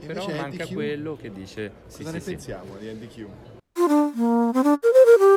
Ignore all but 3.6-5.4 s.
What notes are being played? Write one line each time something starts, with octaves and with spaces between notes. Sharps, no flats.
F4
D4
A#3
C4
D4
A#4
C5
A#4
G4